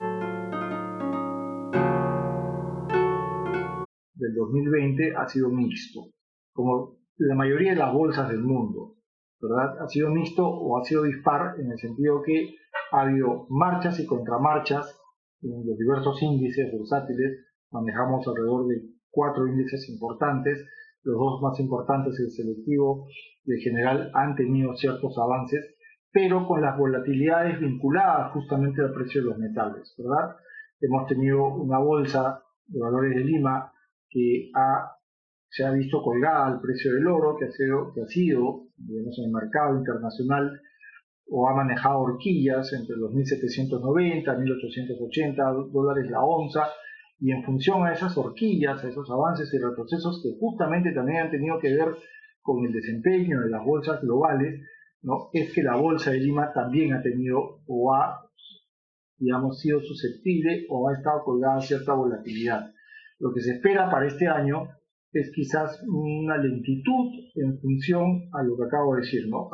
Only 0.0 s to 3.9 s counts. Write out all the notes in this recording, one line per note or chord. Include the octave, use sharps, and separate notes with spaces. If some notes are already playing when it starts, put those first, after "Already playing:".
Already playing: A2 F#3 A4 C5
F4
D#4
F4
D#4
C#4
D#4
D#2 C#3 F3 F#4
F#4 A4
F4
F#4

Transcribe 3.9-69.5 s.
del 2020 ha sido mixto, como la mayoría de las bolsas del mundo, ¿verdad? Ha sido mixto o ha sido dispar en el sentido que ha habido marchas y contramarchas en los diversos índices bursátiles, manejamos alrededor de cuatro índices importantes, los dos más importantes, el selectivo y el general, han tenido ciertos avances, pero con las volatilidades vinculadas justamente al precio de los metales, ¿verdad? Hemos tenido una bolsa de valores de Lima que se ha visto colgada al precio del oro, que ha sido, que ha sido digamos, en el mercado internacional o ha manejado horquillas entre los 1.790 y 1.880 dólares la onza, y en función a esas horquillas, a esos avances y retrocesos que justamente también han tenido que ver con el desempeño de las bolsas globales, ¿no? es que la bolsa de Lima también ha tenido o ha, digamos, sido susceptible o ha estado colgada a cierta volatilidad. Lo que se espera para este año es quizás una lentitud en función a lo que acabo de decir, ¿no?